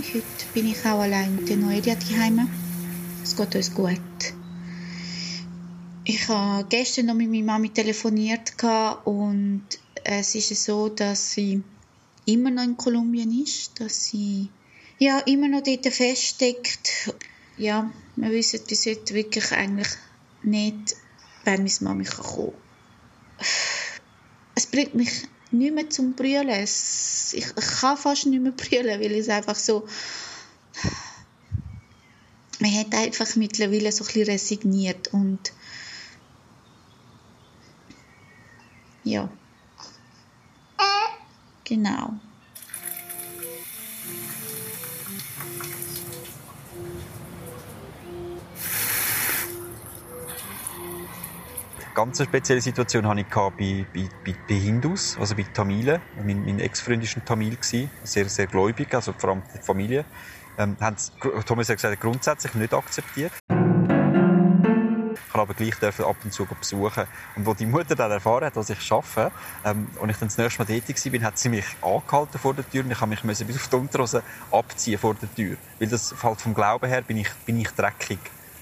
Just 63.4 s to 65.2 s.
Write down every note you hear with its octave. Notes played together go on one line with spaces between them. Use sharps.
A#2 D#3 F3 F#3 F#4
D3 G3 B3 C#4 E4 C#5
F3 G3 F4
A3 A#3 A4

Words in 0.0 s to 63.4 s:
Heute bin ich auch allein mit der Noelia daheim. Es geht uns gut. Ich habe gestern noch mit meiner Mami telefoniert und es ist so, dass sie immer noch in Kolumbien ist, dass sie ja immer noch dort feststeckt. Ja, wir wissen bis heute wirklich eigentlich nicht, wenn meine Mami kommen kann. Es bringt mich nicht mehr zum Brüllen. Ich, ich kann fast nicht mehr brüllen, weil es einfach so... Man hat einfach mittlerweile so ein bisschen resigniert und ja. Genau. Ganz spezielle Situation hatte ich bei, bei, bei, Hindus, also bei Tamilen. Mein, mein Ex-Freund war ein Tamil, sehr, sehr gläubig, also vor allem die Familie. Ähm, Thomas hat gesagt, grundsätzlich nicht akzeptiert.